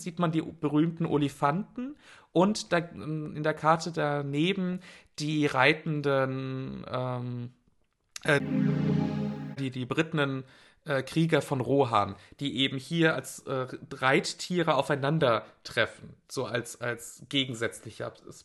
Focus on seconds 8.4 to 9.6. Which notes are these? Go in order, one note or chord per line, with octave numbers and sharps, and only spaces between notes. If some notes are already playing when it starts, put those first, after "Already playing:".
Already playing: F2 D3 G#3 C4
G#3 G#4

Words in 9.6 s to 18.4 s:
die, die berittenen äh, Krieger von Rohan, die eben hier als äh, Reittiere aufeinandertreffen, so als, als gegensätzliches